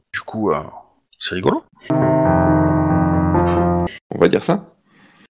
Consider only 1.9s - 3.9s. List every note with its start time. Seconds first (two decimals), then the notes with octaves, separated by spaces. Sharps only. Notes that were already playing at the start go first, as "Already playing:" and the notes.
Already playing: C3 D#3
2.02 C3
2.25 F2
2.47 D#3
2.68 D#3
2.90 F2
3.13 F2
3.34 F3
3.57 F3